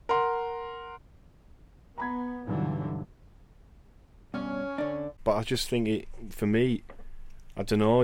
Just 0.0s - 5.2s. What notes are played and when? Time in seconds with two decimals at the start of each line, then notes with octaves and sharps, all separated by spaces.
0.09 A#4 F#5 C6
1.98 B3 A#5 B5 G#6
2.47 B1 G2 D3 E3 F#3
4.34 G2 B2 C#4
4.78 D3 D4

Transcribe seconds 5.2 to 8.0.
But I just think it for me. I don't know.